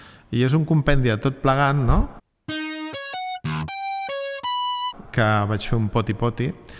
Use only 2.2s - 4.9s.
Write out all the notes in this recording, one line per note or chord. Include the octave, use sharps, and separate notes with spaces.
D#4
C#5
F#5
D#2
G5
C#5
B5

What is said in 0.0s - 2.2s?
I és un compendi de tot plegant no?